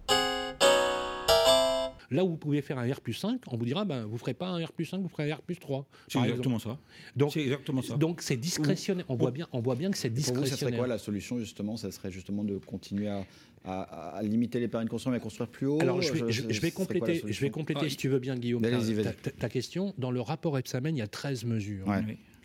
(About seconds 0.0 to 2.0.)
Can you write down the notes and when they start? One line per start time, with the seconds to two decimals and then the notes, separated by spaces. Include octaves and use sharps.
0.09 C4 G#4 F#5
0.61 F#3 B3 C#4 D#4 F#4
1.28 A#4 D5 E5 G5 G#5
1.45 C4 E4 A5 D6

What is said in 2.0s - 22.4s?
Là où vous pouvez faire un R plus 5, on vous dira, ben, vous ne ferez pas un R plus 5, vous ferez un R plus 3. C'est exactement ça. Donc, c'est exactement ça. Donc c'est discrétionnaire. On, voit bien, on voit bien que c'est discrétionnaire. Pour vous, ça serait quoi la solution, justement? Ça serait justement de continuer à, limiter les permis de construire, mais à construire plus haut? Alors, je vais, compléter, je vais compléter si tu veux bien, Guillaume, ta, question. Dans le rapport Epsamen, il y a 13 mesures oui,